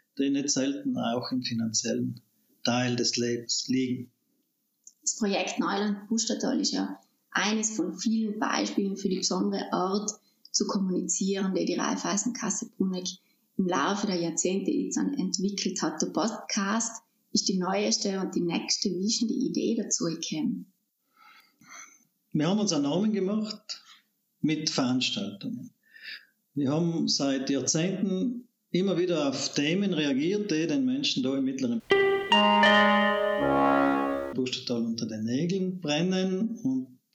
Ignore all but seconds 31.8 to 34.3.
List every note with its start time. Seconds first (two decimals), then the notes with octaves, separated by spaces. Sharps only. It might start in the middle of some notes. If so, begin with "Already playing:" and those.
31.91 G4
32.32 G#3 A#5
32.63 D5 D#5
33.41 C#2 C#4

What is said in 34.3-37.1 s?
Pustertal unter den Nägeln brennen und